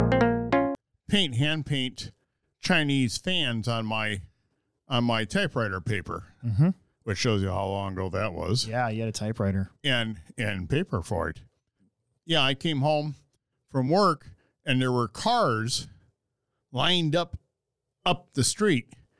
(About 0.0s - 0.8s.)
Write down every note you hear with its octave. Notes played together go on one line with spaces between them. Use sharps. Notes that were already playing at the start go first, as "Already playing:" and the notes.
Already playing: A#1 A#2 F3 G#3
C4
A#3
C#4 F4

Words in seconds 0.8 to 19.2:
paint hand paint Chinese fans on my on my typewriter paper, Mhm. which shows you how long ago that was. Yeah, you had a typewriter. and and paper for it. Yeah, I came home from work and there were cars lined up up the street